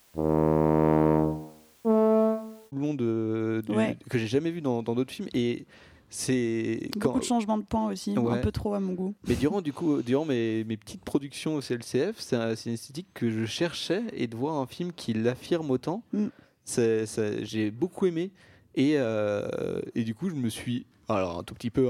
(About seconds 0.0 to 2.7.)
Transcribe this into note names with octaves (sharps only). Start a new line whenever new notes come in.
D#2
A3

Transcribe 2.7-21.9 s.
le long de, Ouais. que j'ai jamais vu dans dans d'autres films et c'est Beaucoup de changements de points aussi, Ouais. un peu trop à mon goût. mais durant, du coup, durant mes, mes petites productions au CLCF, c'est un- une esthétique que je cherchais et de voir un film qui l'affirme autant, Mm. j'ai beaucoup aimé. Et, euh, et du coup, je me suis. Alors, un tout petit peu,